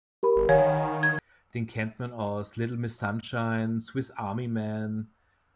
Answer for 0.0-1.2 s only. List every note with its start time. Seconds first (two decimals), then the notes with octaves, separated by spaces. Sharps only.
0.23 G4 A#4 B5
0.36 G1
0.49 D#3 C#5 F5 F#5 G#5
1.03 G#6